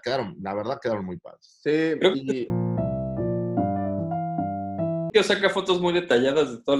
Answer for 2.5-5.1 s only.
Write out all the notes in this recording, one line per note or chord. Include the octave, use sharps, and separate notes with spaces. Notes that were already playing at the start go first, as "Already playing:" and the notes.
Already playing: A#2 F3
C2 E5
A#2 F3 D5
G2 F5
D5
E5
E3
F5
G2 F5
E3 E5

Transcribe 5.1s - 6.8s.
que saca fotos muy detalladas de todas